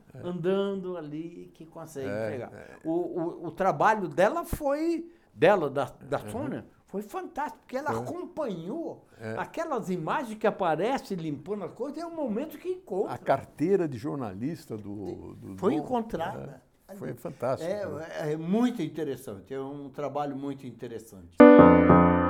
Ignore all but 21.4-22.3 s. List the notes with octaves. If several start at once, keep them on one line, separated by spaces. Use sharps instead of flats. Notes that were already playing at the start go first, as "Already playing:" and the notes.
Already playing: B3 D4
F2
F2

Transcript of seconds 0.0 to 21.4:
andando ali, que consegue É, pegar. é. O, o, o trabalho dela foi, dela, da, da Sônia, foi fantástico, porque ela acompanhou É. aquelas imagens que aparecem limpando as coisas, é o momento que encontra. A carteira de jornalista do. do Foi encontrada. É, foi fantástico. né? É, é muito interessante, é um trabalho muito interessante.